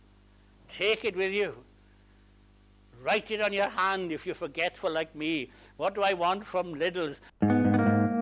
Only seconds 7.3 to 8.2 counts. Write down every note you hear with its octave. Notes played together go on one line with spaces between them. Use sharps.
G#2
B3
G#2
B3
A#3
G#2